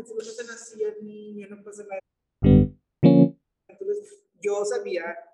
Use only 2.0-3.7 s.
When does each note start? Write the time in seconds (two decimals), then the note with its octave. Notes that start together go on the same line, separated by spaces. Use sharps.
2.42 G#1 F#2 D3 G3 B3
3.03 D3 F3 A#3 C#4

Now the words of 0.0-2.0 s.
Si no se nacía el niño, no pasa nada.